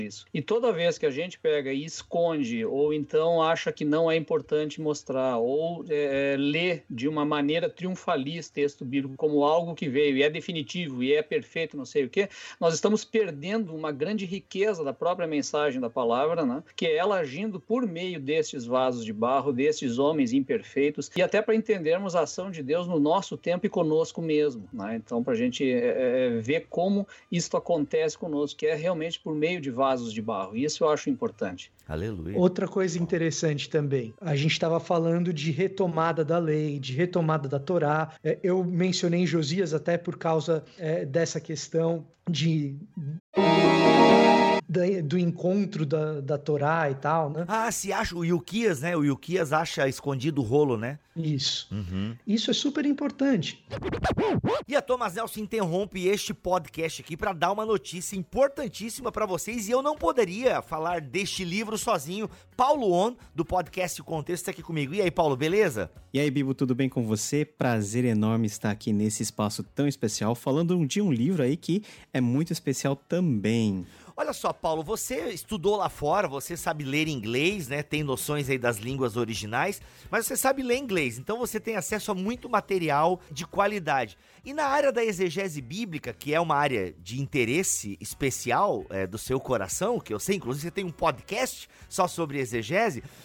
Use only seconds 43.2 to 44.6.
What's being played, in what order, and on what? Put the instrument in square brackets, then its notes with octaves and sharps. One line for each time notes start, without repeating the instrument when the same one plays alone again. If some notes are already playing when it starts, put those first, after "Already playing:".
[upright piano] G3 [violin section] D#4 A#4 E5 G#5
[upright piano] E3
G3
C#4 E4
A#3 C#4
A#3 C#4
G3 A#3
A#3